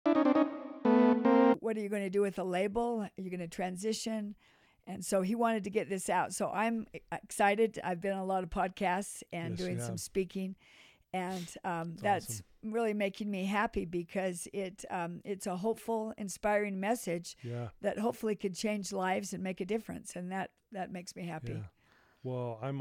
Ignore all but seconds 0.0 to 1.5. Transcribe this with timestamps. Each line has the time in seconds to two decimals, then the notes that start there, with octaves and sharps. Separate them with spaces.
0.06 D4 E4
0.15 C#4 D#4
0.25 C4 D4
0.35 C#4 D#4
0.85 A3 B3
1.25 A#3 C4